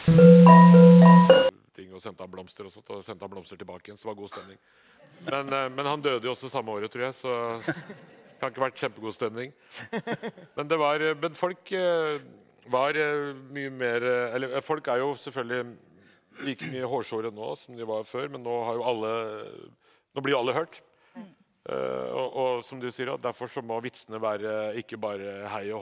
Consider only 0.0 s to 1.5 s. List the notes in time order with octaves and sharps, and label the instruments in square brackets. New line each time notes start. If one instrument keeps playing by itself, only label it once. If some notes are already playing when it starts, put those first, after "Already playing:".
[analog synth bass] E3
[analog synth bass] F3 [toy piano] B4
[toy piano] E5 B5
B4
E5 B5
C5